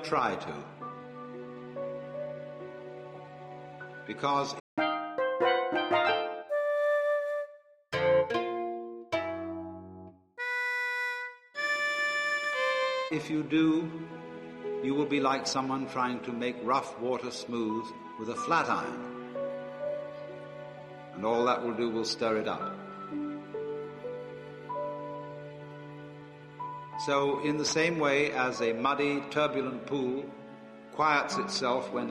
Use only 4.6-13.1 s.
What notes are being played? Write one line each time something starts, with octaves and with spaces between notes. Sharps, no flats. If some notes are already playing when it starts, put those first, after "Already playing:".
D#4 F5 G5
C5
F4 B4 C5 F#5
D#4 F4 G5
F4 D#5 F5 A#5
A4 G5 E6
D5
F2 D3 F3
A#3 F4
F#2 E4
B4
D5 A6
C5